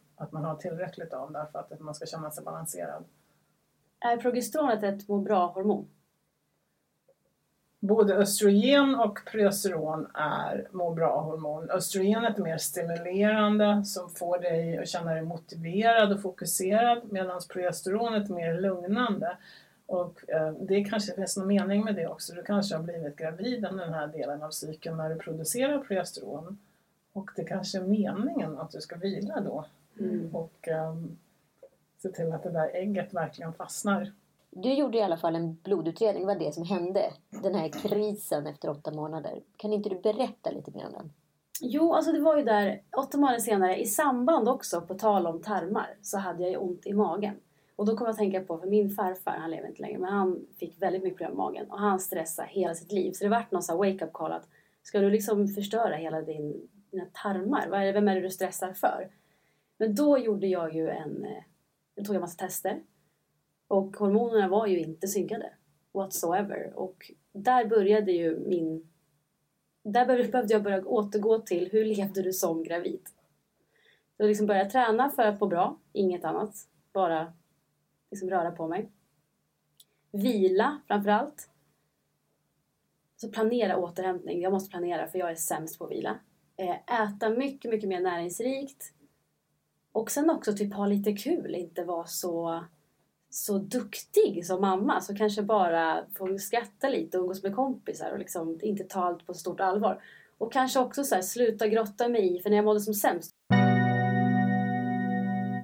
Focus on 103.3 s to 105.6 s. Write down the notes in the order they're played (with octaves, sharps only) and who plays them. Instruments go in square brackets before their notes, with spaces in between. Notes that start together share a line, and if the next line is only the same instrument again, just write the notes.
[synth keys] B2 G3 B3 F#5 A#6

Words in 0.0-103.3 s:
att man har tillräckligt av där för att man ska känna sig balanserad. Är progesteronet ett må bra-hormon? Både östrogen och progesteron är må bra-hormon. Östrogenet är mer stimulerande som får dig att känna dig motiverad och fokuserad medan progesteronet är mer lugnande. Och eh, det kanske finns någon mening med det också. Du kanske har blivit gravid under den här delen av cykeln när du producerar progesteron. Och det kanske är meningen att du ska vila då. Och eh, se till att det där ägget verkligen fastnar. Du gjorde i alla fall en blodutredning. Vad det som hände? Den här krisen efter åtta månader. Kan inte du berätta lite mer om den? Jo, alltså det var ju där åtta månader senare i samband också på tal om tarmar så hade jag ju ont i magen. Och då kom jag att tänka på, för min farfar, han lever inte längre, men han fick väldigt mycket problem med magen och han stressade hela sitt liv. Så det vart någon sån här wake-up call att ska du liksom förstöra hela din, dina tarmar? Vad är det, vem är det du stressar för? Men då gjorde jag ju en, eh, då tog jag massa tester och hormonerna var ju inte synkade whatsoever. Och där började ju min där behövde jag börja återgå till hur levde du som gravid? Så liksom började träna för att må bra, inget annat. Bara liksom röra på mig. Vila framförallt. Så planera återhämtning. Jag måste planera för jag är sämst på att vila. Eh, äta mycket, mycket mer näringsrikt. Och sen också typ ha lite kul, inte vara så så duktig som mamma så kanske bara få skratta lite och umgås med kompisar och liksom inte ta allt på stort allvar. Och kanske också så här, sluta grotta mig i, för när jag mådde som sämst